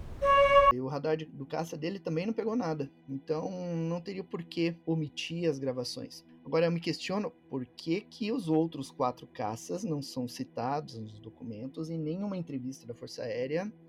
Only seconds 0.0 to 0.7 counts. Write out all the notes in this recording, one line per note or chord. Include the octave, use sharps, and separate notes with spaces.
C#5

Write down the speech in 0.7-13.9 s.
E o radar de- do caça dele também não pegou nada. Então não teria por que omitir as gravações. Agora eu me questiono por que, que os outros quatro caças não são citados nos documentos em nenhuma entrevista da Força Aérea.